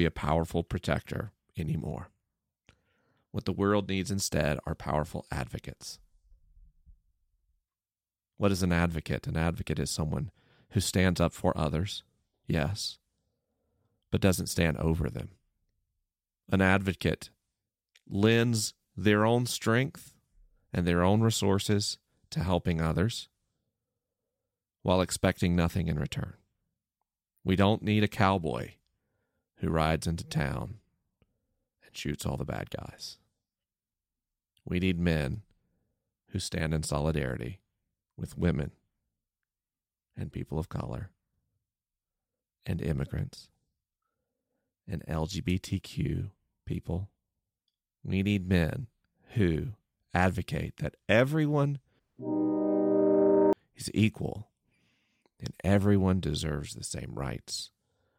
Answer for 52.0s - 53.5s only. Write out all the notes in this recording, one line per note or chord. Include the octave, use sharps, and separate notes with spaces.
B2 G3 D#4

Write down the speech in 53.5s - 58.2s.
is equal and everyone deserves the same rights